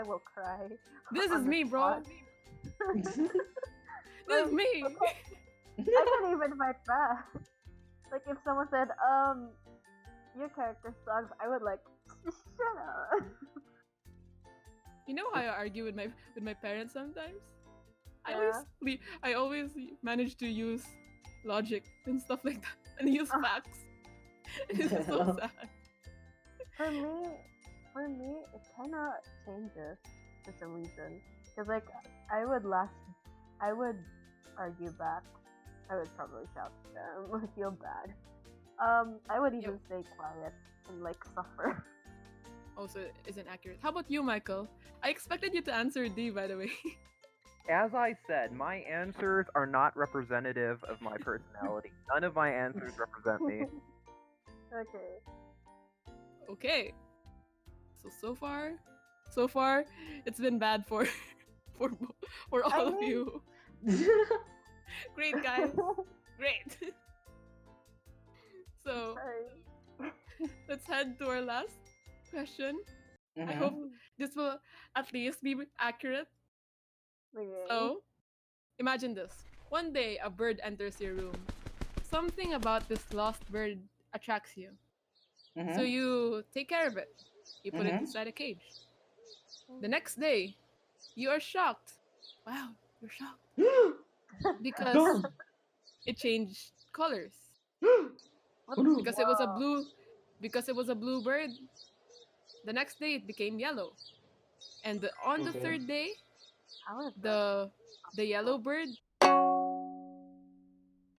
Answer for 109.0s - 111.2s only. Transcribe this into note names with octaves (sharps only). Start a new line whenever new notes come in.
F#3 C#4 F#4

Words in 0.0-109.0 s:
will cry. this is the me, bro. spot. This is me. I can't even fight back. Like if someone said, um, your character sucks, I would like, shut up. You know how I argue with my with my parents sometimes? I always le- I always manage to use logic and stuff like that and use Ah. facts. it's just so sad. For me, for me, it kind of changes for some reason. Cause like I would last, I would argue back. I would probably shout at them. I feel bad. Um, I would even stay quiet and like suffer. Also isn't accurate. How about you, Michael? I expected you to answer D by the way. As I said, my answers are not representative of my personality. None of my answers represent me. okay. okay. So so far, so far, it's been bad for for bo- for I all of mean- you. Great guys, great. so let's head to our last question. I Mhm. hope this will at least be accurate. Okay. So, imagine this. One day, a bird enters your room. Something about this lost bird attracts you. Mhm. So, you take care of it. You put it Mhm. inside a cage. The next day, you are shocked. Wow, you're shocked. Because Darn. it changed colors. Oh. Because it was a blue because it was a blue bird. The next day it became yellow. And the, on the third day, How is that? the the yellow bird